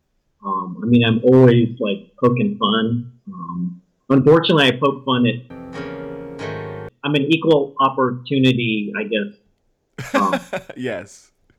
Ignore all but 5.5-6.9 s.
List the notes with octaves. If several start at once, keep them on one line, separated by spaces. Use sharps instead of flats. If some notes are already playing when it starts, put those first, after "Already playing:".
Already playing: F2 C3 E3 G5
E2 C#3 F3 A#3
G#2 D#3 F#3 A3